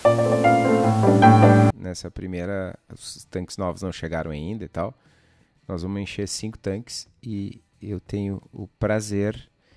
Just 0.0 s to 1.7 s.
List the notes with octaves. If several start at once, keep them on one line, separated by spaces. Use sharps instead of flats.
A#2 D5
D5
A3 C4
D5
A#2 F5
A3 C4
A2
G3 D4
A2 G5
G3 D4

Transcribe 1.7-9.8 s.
Nessa primeira, os tanques novos não chegaram ainda e tal. Nós vamos encher cinco tanques e eu tenho o prazer